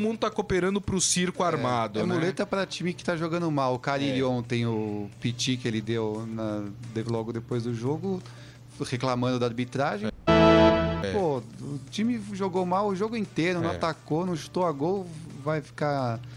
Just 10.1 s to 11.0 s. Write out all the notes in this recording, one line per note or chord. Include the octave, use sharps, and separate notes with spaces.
E2 E3 A3 E4 E5
E5